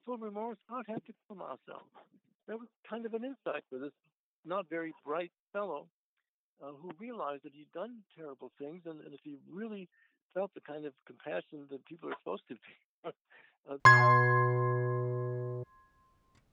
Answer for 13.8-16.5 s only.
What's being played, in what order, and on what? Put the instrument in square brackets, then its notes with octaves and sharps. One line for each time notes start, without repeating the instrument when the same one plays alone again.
[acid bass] B2 [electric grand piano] C6 G#6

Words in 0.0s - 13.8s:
full remorse, I'd have to kill myself. That was kind of an insight for this not very bright fellow uh, who realized that he'd done terrible things, and, and, if he really felt the kind of compassion that people are supposed to be, uh,